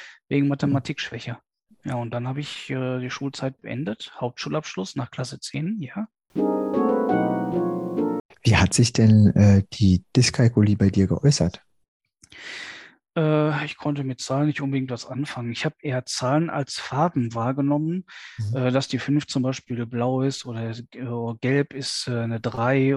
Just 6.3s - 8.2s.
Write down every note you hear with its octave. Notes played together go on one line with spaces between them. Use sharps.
G3 C4 D4 D#4 G#4 A#4
A3 A#3 C4 F#4 A4 C#5
B4
B2 F#3 D#4 E4 G4 F#5
F3 F4 C#5
A#3 D4 A4 A#4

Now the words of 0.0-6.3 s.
wegen Mathematikschwäche. Ja, und dann habe ich äh, die Schulzeit beendet, Hauptschulabschluss nach Klasse 10, ja.